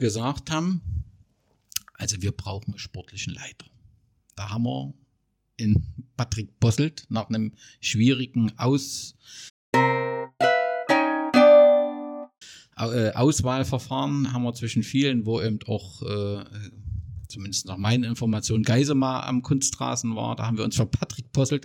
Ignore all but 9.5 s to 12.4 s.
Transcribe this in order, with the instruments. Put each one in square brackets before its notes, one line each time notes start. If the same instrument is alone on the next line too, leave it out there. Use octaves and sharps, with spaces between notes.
[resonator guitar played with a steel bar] C3 A#4 C5
B4 E5 F5
C#4 D#4 C#5 G5
B3 D4 D5 G5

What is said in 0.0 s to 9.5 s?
gesagt haben, also wir brauchen einen sportlichen Leiter. Da haben wir in Patrick Bosselt nach einem schwierigen Aus,